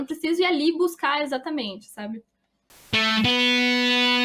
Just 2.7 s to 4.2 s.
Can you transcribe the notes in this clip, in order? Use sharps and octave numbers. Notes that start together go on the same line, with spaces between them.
A3
B3